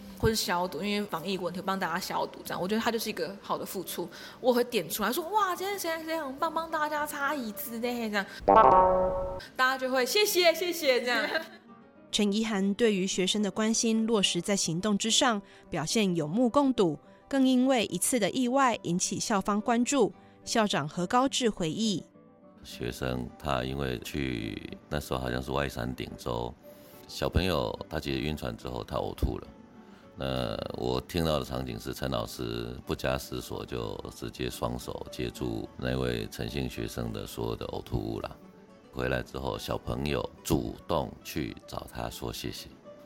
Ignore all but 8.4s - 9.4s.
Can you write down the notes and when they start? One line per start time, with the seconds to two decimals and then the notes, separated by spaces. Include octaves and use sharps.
8.48 G2
8.56 A3
8.64 C3
8.71 F#3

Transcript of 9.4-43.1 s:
大家就会谢谢谢谢这样。陈怡涵对于学生的关心落实在行动之上，表现有目共睹。更因为一次的意外引起校方关注，校长何高志回忆：学生他因为去那时候好像是外山顶洲，小朋友他其实晕船之后他呕吐了。那我听到的场景是陈老师不加思索就直接双手接住那位陈姓学生的所有的呕吐物了。回来之后，小朋友主动去找他说谢谢。